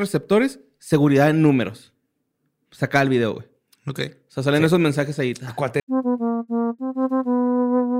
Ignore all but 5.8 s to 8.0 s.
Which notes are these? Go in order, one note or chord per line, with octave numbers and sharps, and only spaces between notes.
C4
B3
A#3
A#3
C4
C4
C4
B3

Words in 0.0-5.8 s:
receptores, seguridad en números. Saca el video, güey. Ok. O sea, salen esos mensajes ahí. Acuérdate